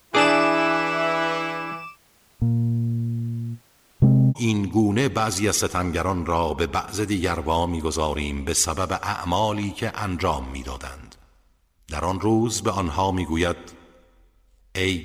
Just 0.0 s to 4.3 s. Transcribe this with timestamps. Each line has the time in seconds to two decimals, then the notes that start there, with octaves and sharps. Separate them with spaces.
0.15 E3 D4 E4 G#4 D6 E7
2.42 A#2
4.02 C3 G#3 A#3 C4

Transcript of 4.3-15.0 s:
این گونه بعضی از ستمگران را به بعض دیگر وا می‌گذاریم به سبب اعمالی که انجام می‌دادند. در آن روز به آنها می‌گوید ای